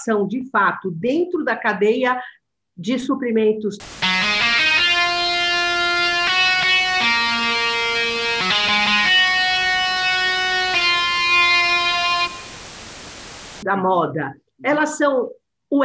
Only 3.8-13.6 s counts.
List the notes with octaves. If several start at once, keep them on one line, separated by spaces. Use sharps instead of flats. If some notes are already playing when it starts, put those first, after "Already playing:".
F#3
G#3
A#3
D#4
F4
F#4
F#4
A#3
F#3
G#3
G#3
G#3
F#4
F4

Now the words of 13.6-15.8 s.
da moda, elas são o